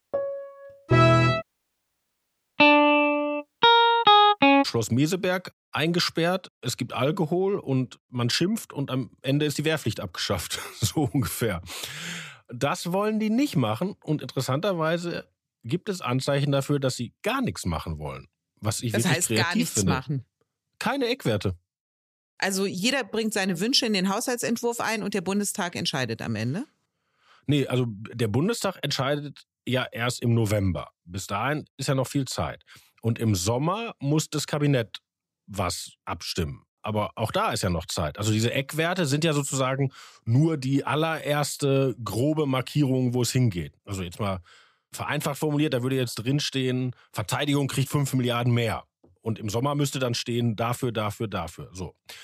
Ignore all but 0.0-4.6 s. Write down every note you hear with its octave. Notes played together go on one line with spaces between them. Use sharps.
C#5
E1 B2 E4 E5
D4
A#4
G#4
C#4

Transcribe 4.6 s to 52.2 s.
Schloss Meseberg eingesperrt, es gibt Alkohol und man schimpft und am Ende ist die Wehrpflicht abgeschafft. so ungefähr. Das wollen die nicht machen und interessanterweise gibt es Anzeichen dafür, dass sie gar nichts machen wollen. Was ich Das wirklich heißt kreativ gar nichts finde. machen. Keine Eckwerte. Also jeder bringt seine Wünsche in den Haushaltsentwurf ein und der Bundestag entscheidet am Ende. Nee, also der Bundestag entscheidet ja erst im November. Bis dahin ist ja noch viel Zeit. Und im Sommer muss das Kabinett was abstimmen. Aber auch da ist ja noch Zeit. Also diese Eckwerte sind ja sozusagen nur die allererste grobe Markierung, wo es hingeht. Also jetzt mal vereinfacht formuliert, da würde jetzt drinstehen, Verteidigung kriegt 5 Milliarden mehr. Und im Sommer müsste dann stehen, dafür, dafür, dafür. So.